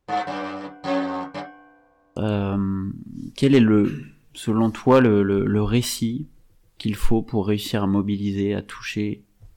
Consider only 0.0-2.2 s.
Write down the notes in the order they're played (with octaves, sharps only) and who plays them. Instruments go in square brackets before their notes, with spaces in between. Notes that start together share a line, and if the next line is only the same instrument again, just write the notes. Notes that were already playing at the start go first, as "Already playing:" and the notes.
[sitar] G2
F#2
F2
F#2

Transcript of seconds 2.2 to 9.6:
euh, quel est le, selon toi, le, le, le récit qu'il faut pour réussir à mobiliser, à toucher